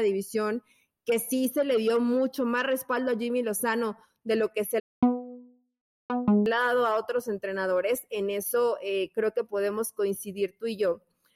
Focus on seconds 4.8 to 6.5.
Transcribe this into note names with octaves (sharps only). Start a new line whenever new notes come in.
B3
B3
G#3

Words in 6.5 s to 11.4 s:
le ha dado a otros entrenadores. En eso eh, creo que podemos coincidir tú y yo.